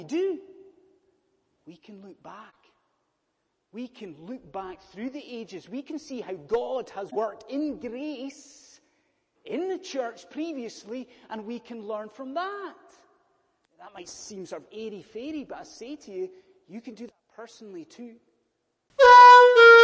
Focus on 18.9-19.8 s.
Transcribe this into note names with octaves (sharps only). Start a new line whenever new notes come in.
C#5
B4
A#4